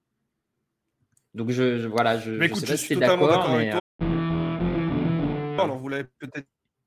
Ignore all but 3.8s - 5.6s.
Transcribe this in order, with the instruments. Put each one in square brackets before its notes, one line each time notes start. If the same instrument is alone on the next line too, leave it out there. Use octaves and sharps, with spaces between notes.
[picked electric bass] F1 E3
E2 B2
F1 F3
E3
E2 B2 D3
E3
F1 D3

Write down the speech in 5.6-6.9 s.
Euh, Alors vous l'avez peut-être